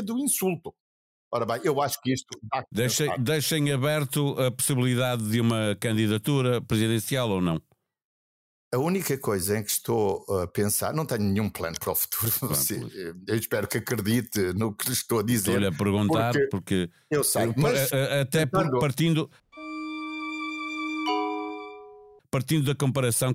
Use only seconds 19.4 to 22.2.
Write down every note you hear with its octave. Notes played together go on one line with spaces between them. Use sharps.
D#4 D6
G#4 F#5 B5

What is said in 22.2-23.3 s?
partindo da comparação